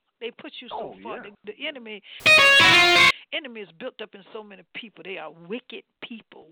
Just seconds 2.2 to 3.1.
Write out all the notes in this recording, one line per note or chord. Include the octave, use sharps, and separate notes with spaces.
D#5
C#5
E4 F#4
F4
C5 C#5